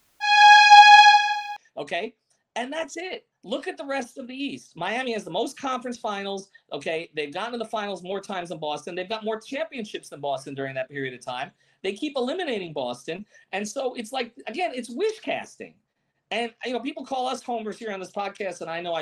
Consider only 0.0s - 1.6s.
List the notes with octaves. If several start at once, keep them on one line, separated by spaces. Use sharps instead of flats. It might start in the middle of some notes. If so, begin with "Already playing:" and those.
G#5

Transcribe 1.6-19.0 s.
Okay. And that's it. Look at the rest of the East. Miami has the most conference finals. Okay. They've gotten to the finals more times than Boston. They've got more championships than Boston during that period of time. They keep eliminating Boston. And so it's like, again, it's wish casting. And you know, people call us homers here on this podcast, and I know I,